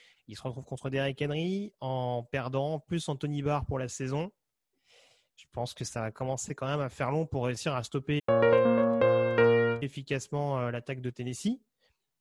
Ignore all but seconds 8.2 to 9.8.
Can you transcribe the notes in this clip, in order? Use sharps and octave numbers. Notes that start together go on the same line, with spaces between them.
A#2 C#5
A#4
C5
A#3
C#5
A#2 C5
A#2 A#4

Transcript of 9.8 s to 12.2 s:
efficacement l'attaque de Tennessee